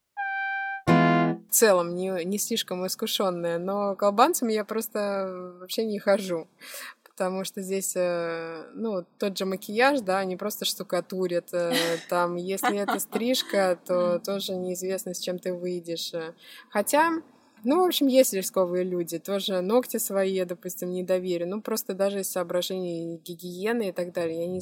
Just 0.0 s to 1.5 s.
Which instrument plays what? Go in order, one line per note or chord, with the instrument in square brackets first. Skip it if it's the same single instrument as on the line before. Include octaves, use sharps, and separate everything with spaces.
[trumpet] G5
[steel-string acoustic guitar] E3 G#3 B3 [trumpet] F4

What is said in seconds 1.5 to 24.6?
целом не, не слишком искушенная, но к албанцам я просто вообще не хожу. Потому что здесь, э, ну, тот же макияж, да, они просто штукатурят. э, Там, если это стрижка, то тоже неизвестно, с чем ты выйдешь. э. Хотя, ну, в общем, есть рисковые люди. Тоже ногти свои, я, допустим, не доверю. Ну, просто даже из соображений гигиены и так далее. Я не